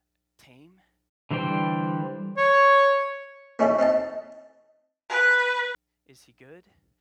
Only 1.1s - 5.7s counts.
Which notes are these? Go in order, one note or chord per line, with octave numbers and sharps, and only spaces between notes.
D3 E3 G3 C5 G5
C#5
A#3 C#4 D#4 E4 A4
C4 D#4 D#5 A5
B4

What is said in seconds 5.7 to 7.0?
Is he good?